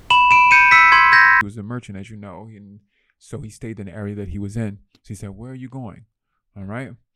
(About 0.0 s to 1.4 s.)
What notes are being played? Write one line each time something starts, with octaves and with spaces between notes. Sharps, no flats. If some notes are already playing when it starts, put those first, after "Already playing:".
B5 E7 F#7
B5 D7 E7
G6 C#7 D#7
E6 B6 C#7
C6 G#6
G6 G#6 A#6